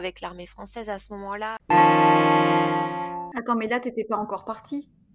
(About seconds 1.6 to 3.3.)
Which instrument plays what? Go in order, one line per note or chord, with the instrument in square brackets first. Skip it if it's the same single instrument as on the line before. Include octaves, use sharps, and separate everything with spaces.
[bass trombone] D#3 [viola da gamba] F3 C#4 [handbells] A5